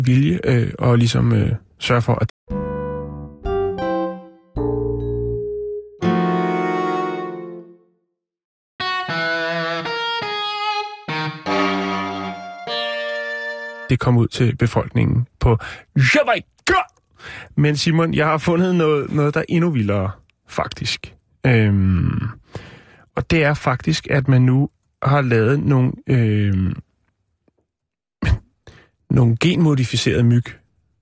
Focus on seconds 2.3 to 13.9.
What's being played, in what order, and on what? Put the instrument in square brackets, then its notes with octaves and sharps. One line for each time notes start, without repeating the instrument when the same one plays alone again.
[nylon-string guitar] D2 [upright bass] G3 [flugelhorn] B4
[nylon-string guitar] F#2 F5 [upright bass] F#3 [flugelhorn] G4
[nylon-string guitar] E4 G5 [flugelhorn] C5
[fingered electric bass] A#1 D4 [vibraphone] G#4 A4
[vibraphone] G#4
[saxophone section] D#3 F#4 [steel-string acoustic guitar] F3 A3
[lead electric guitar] F#4
E3
A#4
G#4
D#3
[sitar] F#2 [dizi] F5
[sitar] A#3 [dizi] D5